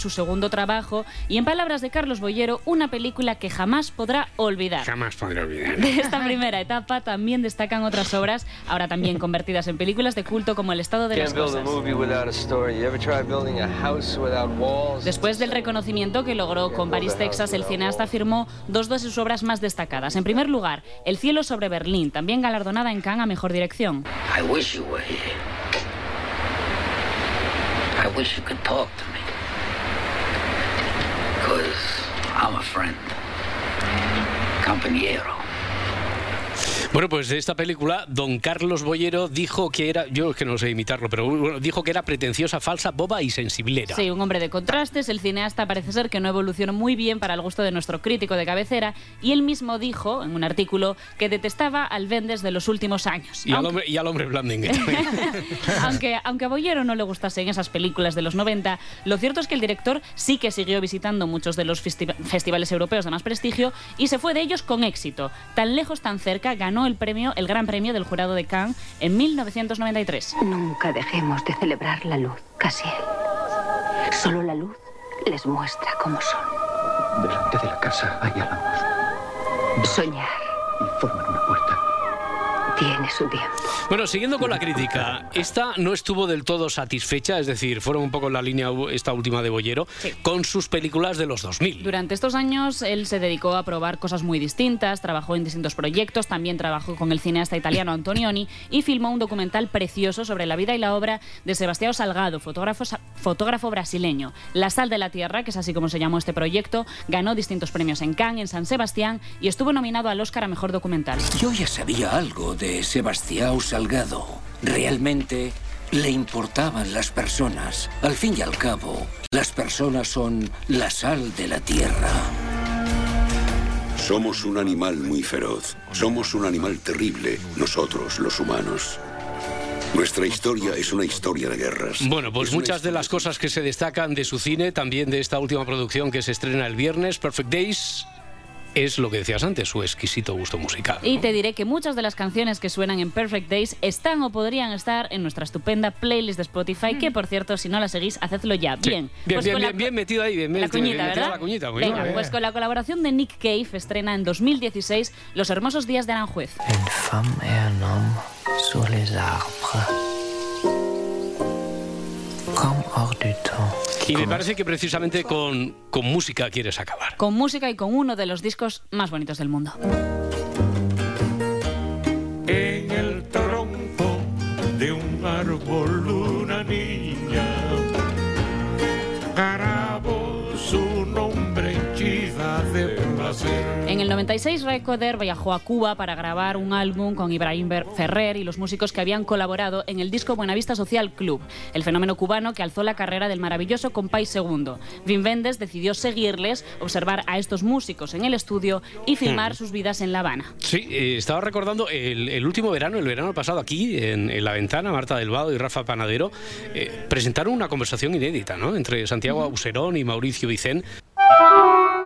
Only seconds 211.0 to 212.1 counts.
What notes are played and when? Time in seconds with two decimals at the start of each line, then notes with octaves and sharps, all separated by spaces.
211.19 G5
211.30 E5
211.40 E4
211.51 G4
211.61 F#4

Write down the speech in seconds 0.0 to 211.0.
su segundo trabajo, y en palabras de Carlos Boyero, una película que jamás podrá olvidar. Jamás podré olvidar. De esta primera etapa también destacan otras obras, ahora también convertidas en películas de culto como El estado de las Can't build a cosas. movie without a story. You ever try building a house without walls? Después del reconocimiento que logró con Paris, Texas, el cineasta firmó dos de sus obras más destacadas. En primer lugar, El cielo sobre Berlín, también galardonada en Cannes a Mejor Dirección. I wish you were here. I wish you could talk to me. Because I'm a friend. Compañero. Bueno, pues de esta película, don Carlos Boyero dijo que era, yo es que no sé imitarlo, pero bueno, dijo que era pretenciosa, falsa, boba y sensiblera. Sí, un hombre de contrastes, el cineasta parece ser que no evolucionó muy bien para el gusto de nuestro crítico de cabecera y él mismo dijo en un artículo que detestaba al Vendes de los últimos años. Y al Aunque- hombre, y al hombre también. aunque, aunque a Boyero no le gustasen esas películas de los 90, lo cierto es que el director sí que siguió visitando muchos de los festi- festivales europeos de más prestigio y se fue de ellos con éxito. Tan lejos, tan cerca, ganó el premio, el Gran Premio del Jurado de Cannes en 1993. Nunca dejemos de celebrar la luz, Casiel. Solo la luz les muestra cómo son. Delante de la casa hay álamos Soñar y forman una. Tiene su tiempo. Bueno, siguiendo con la crítica, esta no estuvo del todo satisfecha, es decir, fueron un poco en la línea esta última de Boyero, con sus películas de los 2000. Durante estos años él se dedicó a probar cosas muy distintas, trabajó en distintos proyectos, también trabajó con el cineasta italiano Antonioni y filmó un documental precioso sobre la vida y la obra de Sebastião Salgado, fotógrafo, fotógrafo brasileño. La sal de la tierra, que es así como se llamó este proyecto, ganó distintos premios en Cannes, en San Sebastián y estuvo nominado al Oscar a Mejor Documental. Yo ya sabía algo de Sebastião Salgado. Realmente le importaban las personas. Al fin y al cabo, las personas son la sal de la tierra. Somos un animal muy feroz. Somos un animal terrible, nosotros, los humanos. Nuestra historia es una historia de guerras. Bueno, pues Es muchas de las cosas que se destacan de su cine, también de esta última producción que se estrena el viernes, Perfect Days, es lo que decías antes, su exquisito gusto musical. Y te diré que muchas de las canciones que suenan en Perfect Days están o podrían estar en nuestra estupenda playlist de Spotify, que por cierto, si no la seguís, hacedlo ya. Sí. Bien. Bien, Pues bien, la- metido ahí, bien La metido, cuñita, bien ¿verdad? la cuñita, muy Venga, bien. pues con la colaboración de Nick Cave estrena en 2016 Los hermosos días de Aranjuez. femme et un homme sur les arbres. Y me parece que precisamente con, con música quieres acabar. Con música y con uno de los discos más bonitos del mundo. En el tronco de un árbol 96, Recorder viajó a Cuba para grabar un álbum con Ibrahim Ferrer y los músicos que habían colaborado en el disco Buenavista Social Club, el fenómeno cubano que alzó la carrera del maravilloso Compay Segundo. Vin Vendes decidió seguirles, observar a estos músicos en el estudio y filmar Mm. sus vidas en La Habana. Sí, eh, estaba recordando el, el último verano, el verano pasado aquí, en, en La Ventana, Marta del Vado y Rafa Panadero, eh, presentaron una conversación inédita, ¿no? Entre Santiago Auserón y Mauricio Vicén,